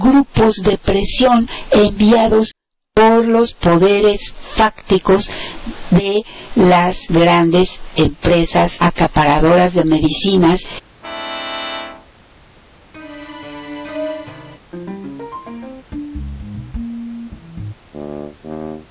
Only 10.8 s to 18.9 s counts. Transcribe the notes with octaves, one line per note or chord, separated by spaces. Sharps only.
G#3 A3 C4 D4 E4
D4 D#4 B5
D3
D#4 D#5
C3 D#3
F3
G3
C#3
A#4
C6
A#3
C4
D4
C#2
G#2
B1
A#3
E3
G#1
D2
D#2